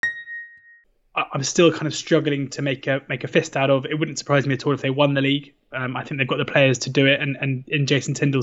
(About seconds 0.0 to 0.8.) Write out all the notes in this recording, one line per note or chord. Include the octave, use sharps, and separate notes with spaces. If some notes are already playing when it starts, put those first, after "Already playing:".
A#6